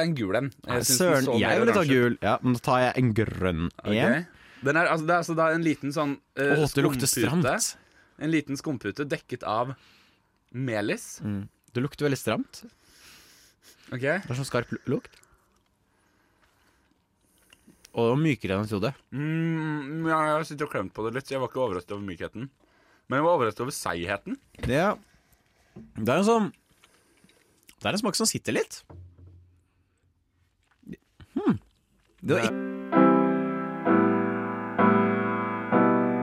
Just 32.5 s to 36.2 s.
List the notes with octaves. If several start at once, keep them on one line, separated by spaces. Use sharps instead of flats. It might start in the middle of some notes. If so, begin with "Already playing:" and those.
Already playing: G3 C4
E3 G3 C4 E4
A2 G3 B3 E4
A2 G3 B3 E4
B2 G3 B3 E4